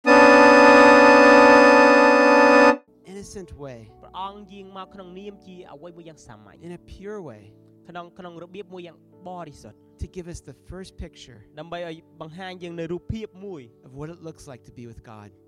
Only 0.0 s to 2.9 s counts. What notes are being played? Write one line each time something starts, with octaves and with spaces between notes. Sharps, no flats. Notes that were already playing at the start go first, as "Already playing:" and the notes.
B3 C#4 D4 A5 D#6